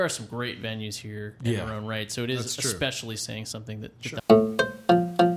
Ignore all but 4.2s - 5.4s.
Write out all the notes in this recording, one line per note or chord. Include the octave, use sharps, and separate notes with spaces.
A2
C5
F3
F3